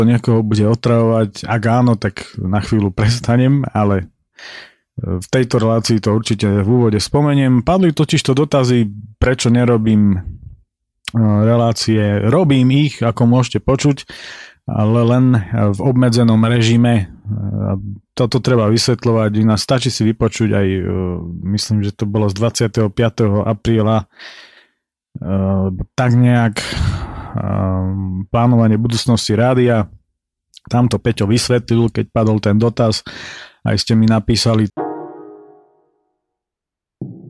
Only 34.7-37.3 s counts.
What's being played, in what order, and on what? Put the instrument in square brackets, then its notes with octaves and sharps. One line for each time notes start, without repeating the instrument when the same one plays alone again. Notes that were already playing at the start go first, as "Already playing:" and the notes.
[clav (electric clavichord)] D#4 F4 F#4 G#4 A#4 D5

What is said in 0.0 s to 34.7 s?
to niekoho bude otravovať, ak áno, tak na chvíľu prestanem, ale v tejto relácii to určite v úvode spomeniem. Padli totiž to dotazy, prečo nerobím e, relácie. Robím ich, ako môžete počuť. ale len v obmedzenom režime. Toto treba vysvetľovať, iná stačí si vypočuť aj, e, myslím, že to bolo z 25. apríla, e, tak nejak e, plánovanie budúcnosti rádia. Tam to Peťo vysvetlil, keď padol ten dotaz aj ste mi napísali,